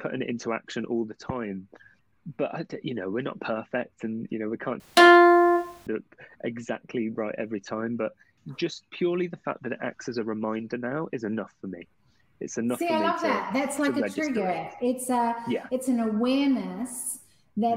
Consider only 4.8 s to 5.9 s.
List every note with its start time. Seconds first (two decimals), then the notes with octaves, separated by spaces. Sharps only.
4.97 F4